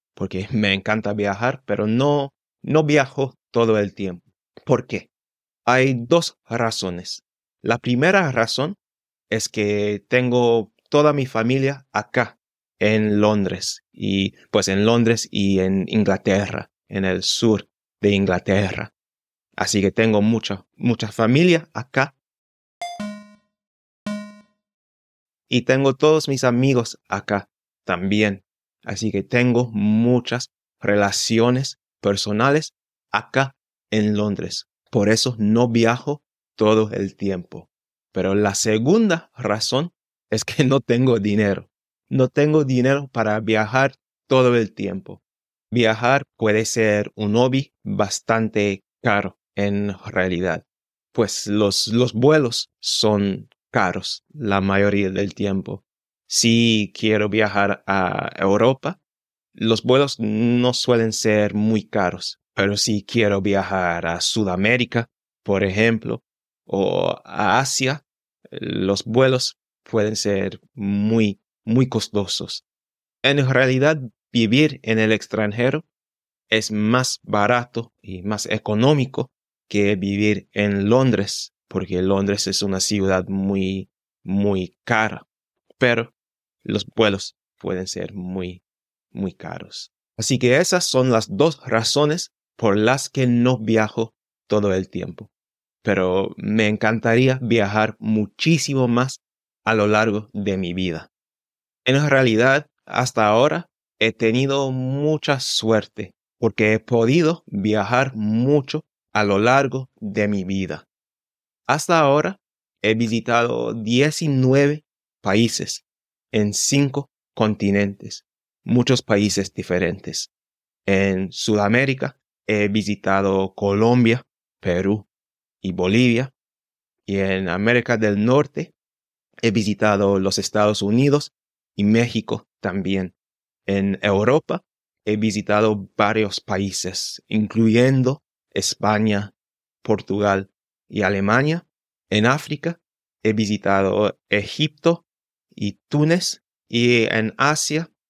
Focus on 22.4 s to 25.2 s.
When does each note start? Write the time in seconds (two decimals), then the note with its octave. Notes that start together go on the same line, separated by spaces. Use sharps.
22.82 F5
23.00 G#3
24.06 G#3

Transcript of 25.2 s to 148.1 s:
y tengo todos mis amigos acá también. Así que tengo muchas relaciones personales acá en Londres. Por eso no viajo todo el tiempo. Pero la segunda razón es que no tengo dinero. No tengo dinero para viajar todo el tiempo. Viajar puede ser un hobby bastante caro en realidad pues los, los vuelos son caros la mayoría del tiempo. Si quiero viajar a Europa, los vuelos no suelen ser muy caros, pero si quiero viajar a Sudamérica, por ejemplo, o a Asia, los vuelos pueden ser muy, muy costosos. En realidad, vivir en el extranjero es más barato y más económico que vivir en Londres, porque Londres es una ciudad muy, muy cara, pero los vuelos pueden ser muy, muy caros. Así que esas son las dos razones por las que no viajo todo el tiempo. Pero me encantaría viajar muchísimo más a lo largo de mi vida. En realidad, hasta ahora he tenido mucha suerte porque he podido viajar mucho a lo largo de mi vida. Hasta ahora he visitado 19 países en cinco continentes, muchos países diferentes. En Sudamérica he visitado Colombia, Perú y Bolivia. Y en América del Norte he visitado los Estados Unidos y México también. En Europa he visitado varios países, incluyendo España, Portugal y Alemania. En África he visitado Egipto y Túnez y en Asia